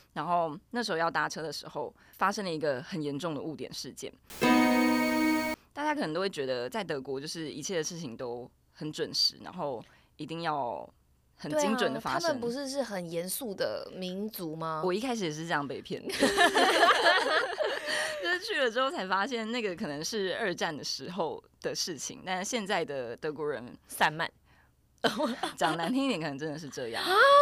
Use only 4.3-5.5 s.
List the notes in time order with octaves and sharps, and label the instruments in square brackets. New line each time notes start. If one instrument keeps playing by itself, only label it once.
[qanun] B3 C5 [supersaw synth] D#4 C#7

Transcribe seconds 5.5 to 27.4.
大家可能都会觉得在德国就是一切的事情都很准时，然后一定要很精准的发生。啊、他们不是是很严肃的民族吗？我一开始也是这样被骗的。就是去了之后才发现，那个可能是二战的时候的事情。但是现在的德国人散漫，讲难听一点，可能真的是这样啊？